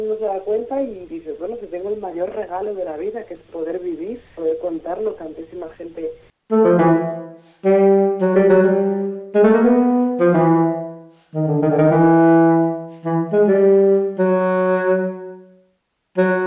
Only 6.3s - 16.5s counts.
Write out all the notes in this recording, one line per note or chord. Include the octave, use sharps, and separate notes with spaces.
A3
F3
E3
G3
F#3
G3
F#3
G3
G#3
A3
A#3
B3
F3
E3
D#3
D3
D#3
D3
D#3
E3
E3
G#3
G3
F#3
F#3